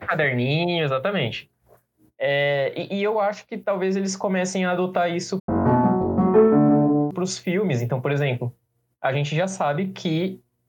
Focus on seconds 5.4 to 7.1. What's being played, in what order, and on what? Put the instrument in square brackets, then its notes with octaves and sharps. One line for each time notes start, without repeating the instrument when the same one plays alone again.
[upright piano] F#1
B2
F#3
F#1
F#3
A3
D3
D3
D3